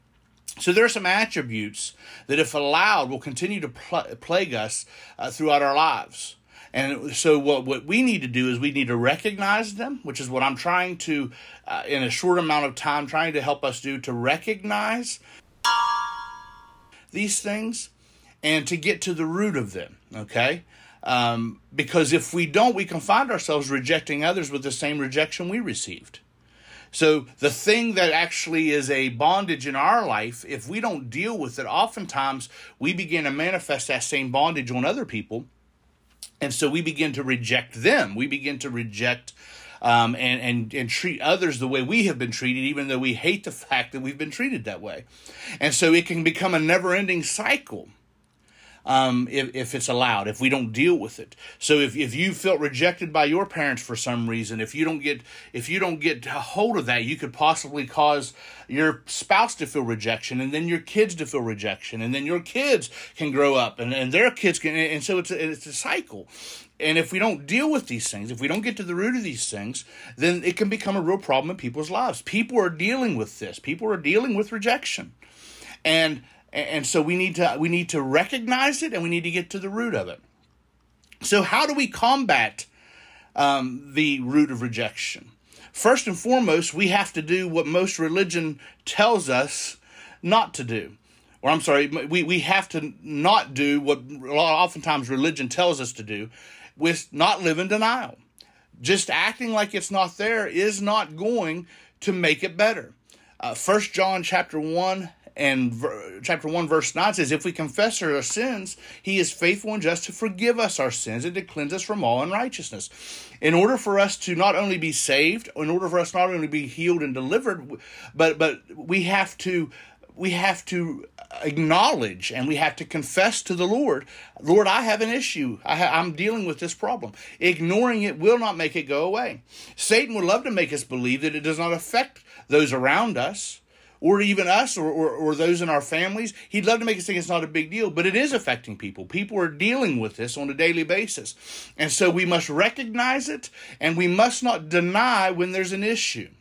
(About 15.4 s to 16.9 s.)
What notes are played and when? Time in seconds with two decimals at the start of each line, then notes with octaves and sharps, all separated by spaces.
15.65 A#5 B5 C#6 D6 F6 G#6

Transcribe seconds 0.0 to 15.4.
So there are some attributes that, if allowed, will continue to pl- plague us uh, throughout our lives. And so, what, what we need to do is we need to recognize them, which is what I'm trying to, uh, in a short amount of time, trying to help us do to recognize